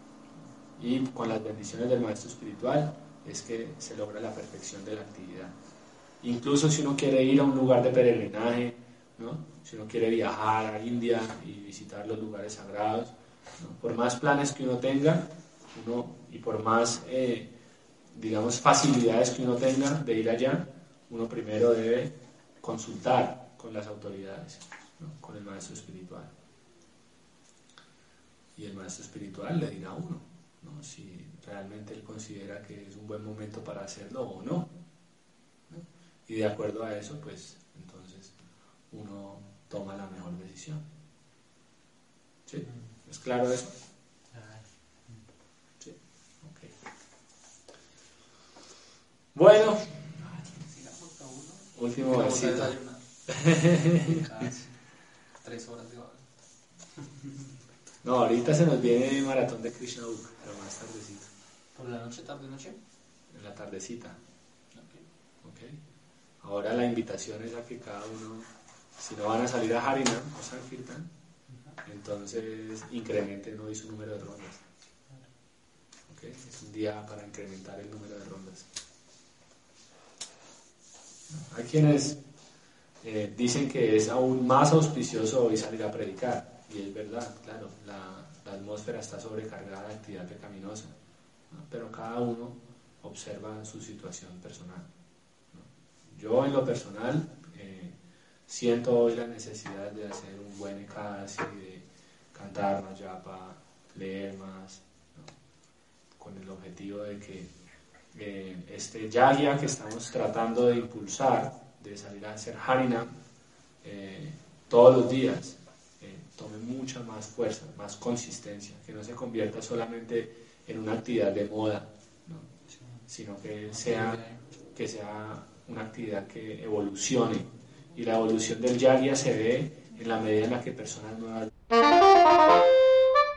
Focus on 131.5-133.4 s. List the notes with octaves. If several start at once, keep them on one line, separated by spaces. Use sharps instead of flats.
A#3
D4
F4
G4
F4
D#4
F4
D#4
F4 A4 C5
D5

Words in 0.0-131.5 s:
Y con las bendiciones del Maestro Espiritual es que se logra la perfección de la actividad. Incluso si uno quiere ir a un lugar de peregrinaje, ¿no? si uno quiere viajar a India y visitar los lugares sagrados, por más planes que uno tenga uno, y por más, eh, digamos, facilidades que uno tenga de ir allá, uno primero debe consultar con las autoridades, con el maestro espiritual. Y el maestro espiritual le dirá a uno, ¿no? si realmente él considera que es un buen momento para hacerlo o no. Y de acuerdo a eso, pues entonces uno toma la mejor decisión. ¿Sí? ¿Es claro eso? Sí. Ok. Bueno. Último besito. Tres horas de No, ahorita se nos viene el maratón de Krishna Book, pero más tardecito. ¿Por la noche, tarde, noche? En la tardecita. Okay. Ahora la invitación es a que cada uno, si no van a salir a Harinam o Sankirtan, entonces incrementen hoy su número de rondas. Okay. Es un día para incrementar el número de rondas. Hay quienes eh, dicen que es aún más auspicioso hoy salir a predicar, y es verdad, claro, la, la atmósfera está sobrecargada de actividad pecaminosa pero cada uno observa su situación personal. Yo en lo personal eh, siento hoy la necesidad de hacer un buen ekadasi, de cantar más yapa, leer más, con el objetivo de que eh, este yagya que estamos tratando de impulsar, de salir a hacer harinam eh, todos los días, tome mucha más fuerza, más consistencia, que no se convierta solamente en una actividad de moda, sino que sea, que sea una actividad que evolucione. Y la evolución del yagya se ve en la medida en la que personas nuevas